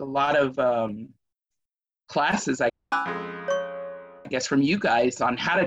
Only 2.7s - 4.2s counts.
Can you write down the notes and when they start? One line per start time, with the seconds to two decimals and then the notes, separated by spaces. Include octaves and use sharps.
2.92 C#4 G#5 B5 D6 E6 F#6
3.05 F2 G#3
3.48 C#5 C#6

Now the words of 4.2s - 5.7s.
guess, from you guys on how to